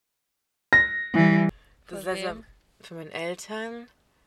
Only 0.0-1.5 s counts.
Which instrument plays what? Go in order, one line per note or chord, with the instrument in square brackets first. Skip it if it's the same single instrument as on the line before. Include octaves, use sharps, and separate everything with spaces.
[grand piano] A#6
[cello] E3 G3